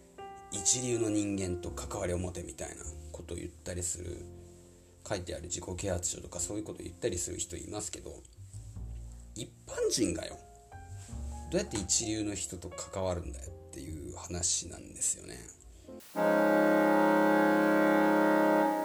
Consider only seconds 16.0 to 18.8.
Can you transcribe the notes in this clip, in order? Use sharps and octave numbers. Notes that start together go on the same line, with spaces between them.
F3 G#3 C#4 D#4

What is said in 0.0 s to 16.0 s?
一流の人間と関わりを持てみたいなことを言ったりする。書いてある自己啓発書とかそういうことを言ったりする人いますけど一般人がよどうやって一流の人と関わるんだよっていう話なんですよね。